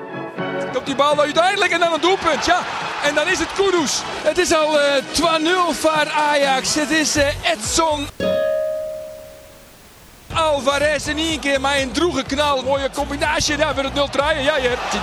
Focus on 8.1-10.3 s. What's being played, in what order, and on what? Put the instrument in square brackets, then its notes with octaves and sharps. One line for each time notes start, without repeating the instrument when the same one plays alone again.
[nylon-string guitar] C#5 D#5